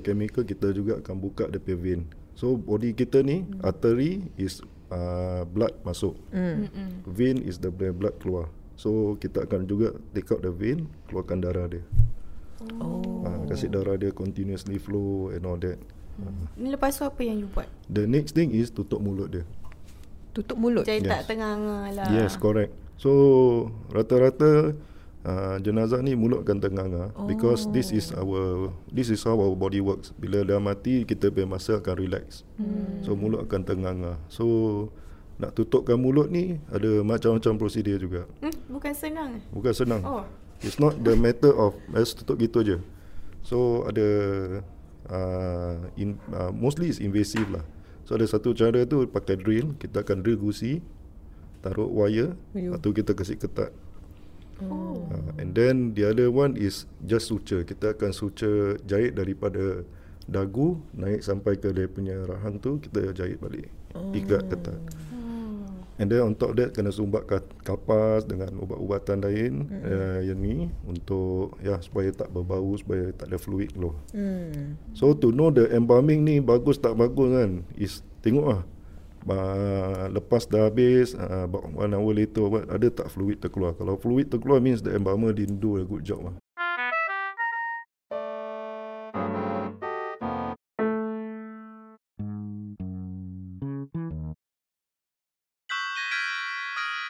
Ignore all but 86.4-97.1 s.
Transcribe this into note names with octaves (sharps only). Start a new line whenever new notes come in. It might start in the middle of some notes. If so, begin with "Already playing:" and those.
F4
B3
E5
G4
A#5
A#5
A3 D5
G2 F#3 A3 A#3 C4 G#4
A2 C#3 C4
F#4 G4 A4 D#5
F1 D#3 F3 A#3 B3
A3
G#2
F#2
C#3
E3
D#2
C#6 E6 F#6 G6 B6 F#7
G#6 A#6 D#7 G7
F6 G6 G#6 B6 D7
D#6 F6 G#6 A#6 D7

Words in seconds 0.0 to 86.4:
chemical, kita juga akan buka the vein. So body kita ni artery is uh, blood masuk. Mm-mm. Vein is the blood keluar. So kita akan juga take out the vein, keluarkan darah dia. Oh. Uh, kasih darah dia continuously flow and all that. Uh, Ni lepas tu apa yang you buat? the next thing is tutup mulut dia. Tutup mulut. Jadi Yes. tak tengah-tengah lah. Yes, correct. So rata-rata uh, jenazah ni mulut akan tenganga oh. because this is our this is how our body works. Bila dah mati kita punya masa akan relax. Hmm. So mulut akan tenganga. So nak tutupkan mulut ni ada macam-macam prosedur juga. Hmm, bukan senang. Bukan senang. Oh. It's not the matter of let's tutup gitu je. So ada uh, in, uh, mostly is invasive lah. So ada satu cara tu pakai drill, kita akan drill gusi, taruh wire, Ayuh. tu kita kasih ketat. Oh. Uh, and then the other one is just suture. Kita akan suture jahit daripada dagu naik sampai ke dia punya rahang tu kita jahit balik. Ikat ketat. And then on top that kena sumbat ka- kapas dengan ubat-ubatan lain mm. uh, yang ni untuk ya supaya tak berbau supaya tak ada fluid keluar. Hmm. So to know the embalming ni bagus tak bagus kan is tengok lah uh, lepas dah habis uh, about one hour later what, ada tak fluid terkeluar. Kalau fluid terkeluar means the embalmer didn't do a good job lah.